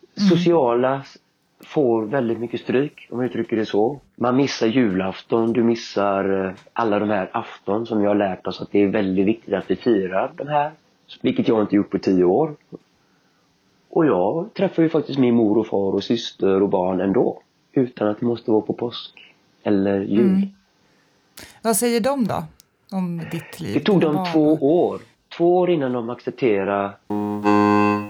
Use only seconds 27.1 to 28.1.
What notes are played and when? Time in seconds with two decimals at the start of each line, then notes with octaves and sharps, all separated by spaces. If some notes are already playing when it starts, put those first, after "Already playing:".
Already playing: G#2
27.44 G#2